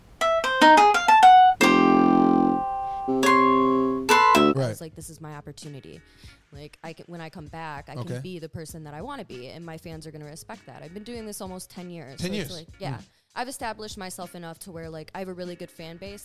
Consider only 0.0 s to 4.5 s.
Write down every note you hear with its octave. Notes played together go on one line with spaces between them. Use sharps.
E5
C5
D#4
G#4
F5
A5
F#5
F1 G4 C5
C3
C#5 C6
A4 B4 C6
D2 E5